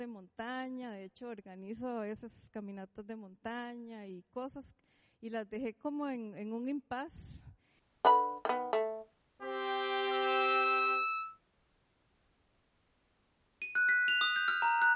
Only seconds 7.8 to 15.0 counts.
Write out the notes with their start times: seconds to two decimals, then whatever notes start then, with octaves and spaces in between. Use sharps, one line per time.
8.05 D3 B4 B5
8.45 D#3 B3
8.73 A3
9.42 C4 G4
10.12 E6
13.62 D#7
13.75 F#6
13.89 B6
14.08 F7
14.21 D#6
14.36 G6
14.48 F6
14.62 A#5
14.82 F#6